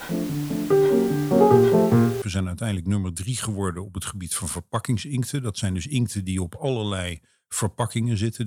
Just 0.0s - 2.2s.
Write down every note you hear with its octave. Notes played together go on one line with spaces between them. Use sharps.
F3 A3 D4
D3
F3 A3 D4
D3 G4
F#3 A#3 C#4
D3
F#3 A#3 C#4
G#4
A#2 G4
F3 A3
A#2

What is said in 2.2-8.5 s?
We zijn uiteindelijk nummer drie geworden op het gebied van verpakkingsinkten. Dat zijn dus inkten die op allerlei verpakkingen zitten.